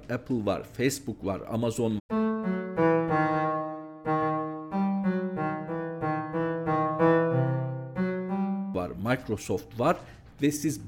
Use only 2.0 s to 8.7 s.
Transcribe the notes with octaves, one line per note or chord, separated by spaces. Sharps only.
A3
F#3
E3
D#3
D#3
G3
F#3
D#3
E3
D#3
E3
D#3
E3
C3
F#3
G3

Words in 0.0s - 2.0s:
Apple var, Facebook var, Amazon